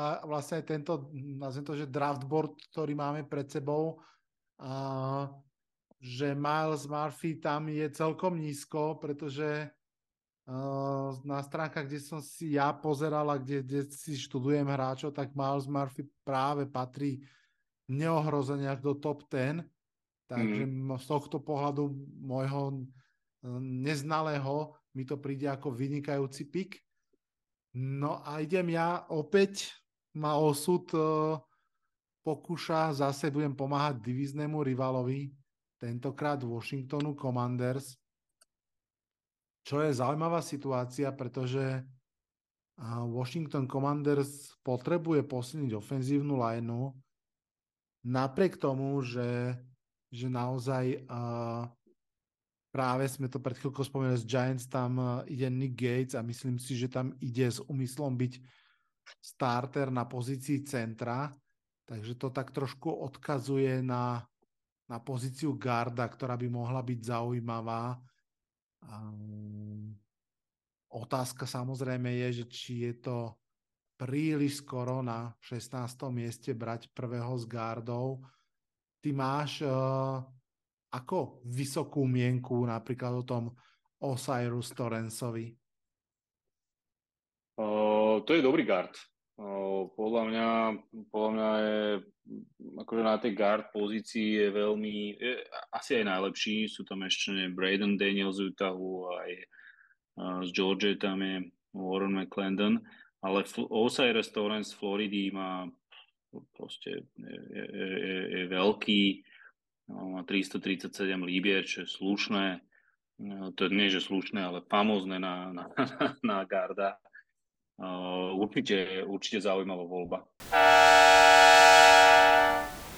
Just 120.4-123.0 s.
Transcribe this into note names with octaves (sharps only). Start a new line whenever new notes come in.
D4 A#4 E5 F#5 G#5